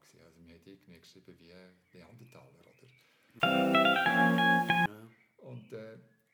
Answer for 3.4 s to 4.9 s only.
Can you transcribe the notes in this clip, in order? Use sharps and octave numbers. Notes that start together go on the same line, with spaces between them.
E3 G3 C4 F5
E5
F5
G5
F3 A#3 C#4 G#5
G#5
F3 G#5